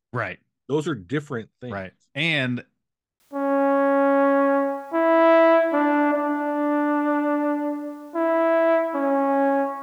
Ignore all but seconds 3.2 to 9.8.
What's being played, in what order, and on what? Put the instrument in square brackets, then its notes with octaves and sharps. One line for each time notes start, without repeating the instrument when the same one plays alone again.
[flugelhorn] C#4
E4
D4
D4
E4
C#4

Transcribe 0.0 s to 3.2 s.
right Those are different things. right and